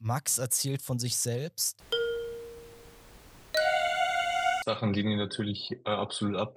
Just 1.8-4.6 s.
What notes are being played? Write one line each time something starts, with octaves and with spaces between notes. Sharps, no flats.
A#4
D#5 F5 F#5 F#6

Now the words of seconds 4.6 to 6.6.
Sachen lehnen natürlich äh, absolut ab.